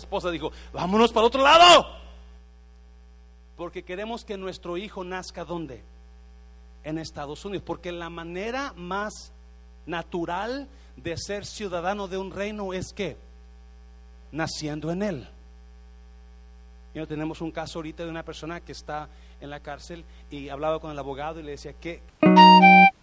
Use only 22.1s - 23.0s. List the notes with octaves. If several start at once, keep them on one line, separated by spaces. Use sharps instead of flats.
F#3 D#4
A#5
G5